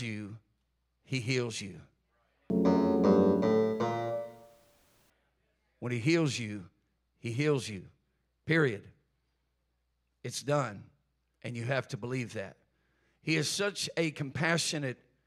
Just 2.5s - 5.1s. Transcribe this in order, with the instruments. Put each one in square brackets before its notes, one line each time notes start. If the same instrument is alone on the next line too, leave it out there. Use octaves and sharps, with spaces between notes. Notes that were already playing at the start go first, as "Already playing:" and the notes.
Already playing: [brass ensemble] F2 C#3 F#3 A3
[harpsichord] F#2
G2
A2
A#2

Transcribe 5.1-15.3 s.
When He heals you, He heals you. Period. It's done. And you have to believe that. He is such a compassionate,